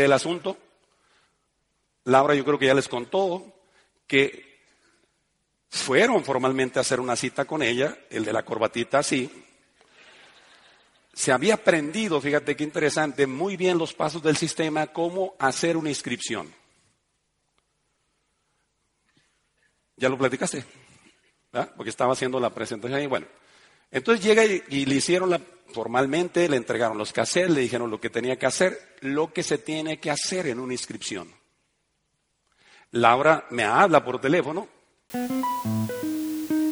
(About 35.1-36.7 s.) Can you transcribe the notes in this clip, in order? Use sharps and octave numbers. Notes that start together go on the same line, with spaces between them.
B3
C4
B5
A2
B4
D#4
D#4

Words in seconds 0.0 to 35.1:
del asunto. Laura yo creo que ya les contó que fueron formalmente a hacer una cita con ella, el de la corbatita así, se había aprendido, fíjate qué interesante, muy bien los pasos del sistema, cómo hacer una inscripción. ¿Ya lo platicaste? Porque estaba haciendo la presentación y bueno. Entonces llega y, le hicieron la, formalmente, le entregaron los cassettes, le dijeron lo que tenía que hacer, lo que se tiene que hacer en una inscripción. Laura me habla por teléfono